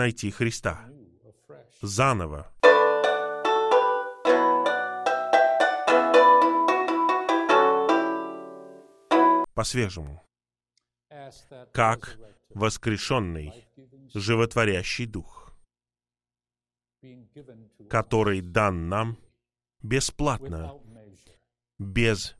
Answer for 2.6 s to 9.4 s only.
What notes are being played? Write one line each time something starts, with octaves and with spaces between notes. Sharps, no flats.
D3 A3 D4 B4 D5
D5 F#5
F#4 A4
G4 B4
B2 F#3 B3 E4
D5 F#5
E5 G5
E5 G5
D5 F#5
C#3 E3 B3 E5
B4 D5
E4
F#4
E4
F#4
E4 G4
D3 F#3 C#4 F#4 A4
E4 G4
F#3 B3 E4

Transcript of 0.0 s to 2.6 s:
найти Христа. Заново,